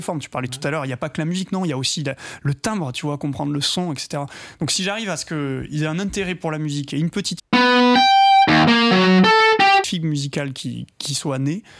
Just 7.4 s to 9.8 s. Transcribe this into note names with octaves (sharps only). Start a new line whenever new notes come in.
B3
G5
D#2
A#3
F#3
A4
G4